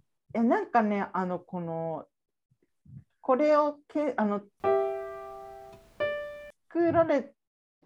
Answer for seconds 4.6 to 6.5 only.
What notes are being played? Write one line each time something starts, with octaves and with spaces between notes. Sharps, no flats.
G4 E5
D5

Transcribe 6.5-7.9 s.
作られ